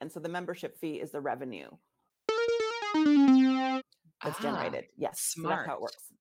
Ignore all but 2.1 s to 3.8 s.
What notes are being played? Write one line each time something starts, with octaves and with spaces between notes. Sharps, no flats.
A4
A#4
A#4
A4
A#4
G#4
D#4
D4
C#4
C4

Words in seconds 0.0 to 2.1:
And so the membership fee is the revenue